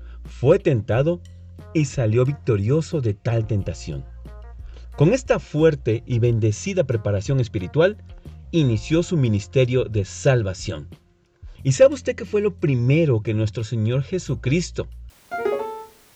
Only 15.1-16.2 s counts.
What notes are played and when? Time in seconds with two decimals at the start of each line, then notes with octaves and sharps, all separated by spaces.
15.31 F5
15.38 A#4
15.45 G#4
15.52 C#5
15.59 A4